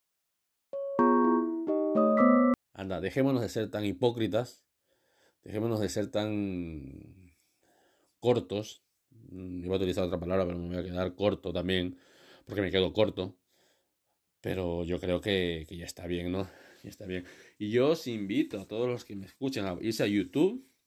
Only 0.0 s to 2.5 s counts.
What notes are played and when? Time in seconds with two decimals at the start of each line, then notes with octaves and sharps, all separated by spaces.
0.73 C#5
0.99 B3 F4 G#4 A#5 C#6 G6
1.24 E4
1.67 D#4 G4 D#5
1.95 A3 C#5 D#5 D#6
2.17 B3 C5 C#5 D6 E6 B6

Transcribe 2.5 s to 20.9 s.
Anda, dejémonos de ser tan hipócritas. Dejémonos de ser tan cortos. Mm, iba a utilizar otra palabra, pero me voy a quedar corto también. Porque me quedo corto. Pero yo creo que, ya está bien, ¿no? Ya está bien. Y yo os invito a todos los que me escuchan a irse a YouTube.